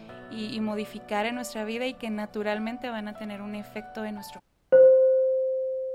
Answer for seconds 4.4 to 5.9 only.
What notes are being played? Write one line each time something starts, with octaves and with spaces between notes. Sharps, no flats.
C5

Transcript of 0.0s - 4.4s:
y, modificar en nuestra vida y que naturalmente van a tener un efecto en nuestro